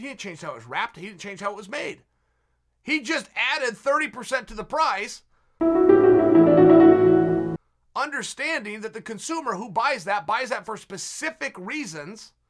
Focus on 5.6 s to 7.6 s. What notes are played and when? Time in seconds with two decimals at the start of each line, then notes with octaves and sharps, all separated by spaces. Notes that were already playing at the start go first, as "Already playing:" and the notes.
5.61 E4
5.75 F#4
5.88 A2 G4
6.03 F#4
6.12 A2
6.19 E4
6.35 E3 E4
6.47 D4
6.57 A2 F#4
6.70 E4
6.80 A2 F#4
7.03 E3
7.27 E3